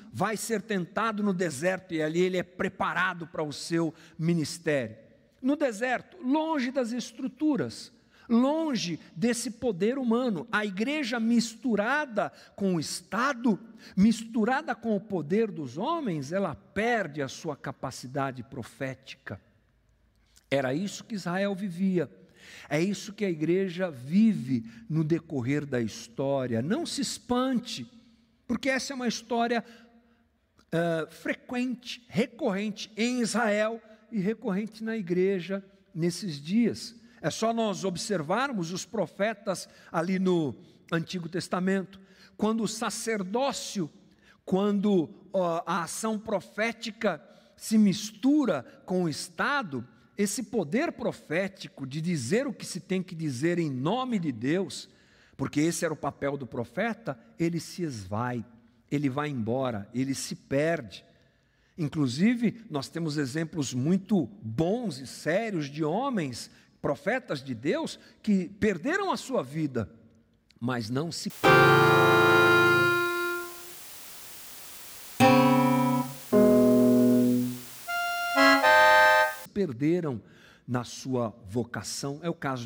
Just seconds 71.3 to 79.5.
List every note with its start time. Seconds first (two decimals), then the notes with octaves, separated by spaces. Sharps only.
71.44 E2 A2 C#3 F4 G4 C5 D#6
75.20 C#3 B3 C4
76.33 B2 G#3
77.88 F5
78.36 C#4 E5 G#5 C6 F6
78.63 C5 D#5 G5 A5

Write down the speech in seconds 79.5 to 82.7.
perderam na sua vocação. É o caso